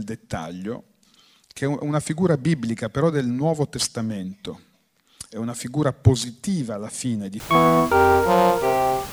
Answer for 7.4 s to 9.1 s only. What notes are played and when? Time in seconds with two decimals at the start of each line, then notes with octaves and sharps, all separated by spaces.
7.51 E3 B3 E4 C#6
7.92 F2 G4 A#4
8.26 F3 F#3
8.62 C3 G4